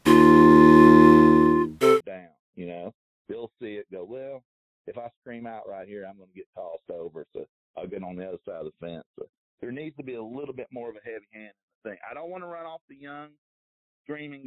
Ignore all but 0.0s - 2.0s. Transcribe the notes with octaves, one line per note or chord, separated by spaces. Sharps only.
D#2 F4
C3 A4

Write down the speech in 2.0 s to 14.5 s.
down. You know, they'll see it. Go well. If I scream out right here, I'm going to get tossed over. So I'll get on the other side of the fence. So there needs to be a little bit more of a heavy hand in the thing. I don't want to run off the young streaming